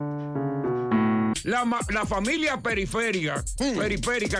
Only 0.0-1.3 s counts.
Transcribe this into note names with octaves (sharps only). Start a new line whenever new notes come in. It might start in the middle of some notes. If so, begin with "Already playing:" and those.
Already playing: D3
C#3
B2
A2